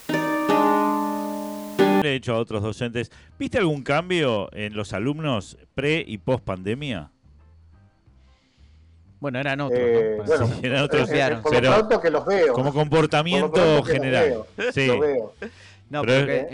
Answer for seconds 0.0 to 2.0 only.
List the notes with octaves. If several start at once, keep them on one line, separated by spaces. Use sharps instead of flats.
D#4 D5
G#3 D4 D#5
G3 D4 G#5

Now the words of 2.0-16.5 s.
le he hecho a otros docentes. ¿Viste algún cambio en los alumnos pre y post pandemia? Bueno, eran otros. Eh, ¿no? bueno, Sí. eran otros, eh, eh, por lo pronto que los veo. como Por lo comportamiento general. veo, Sí. veo. No, Pero pero que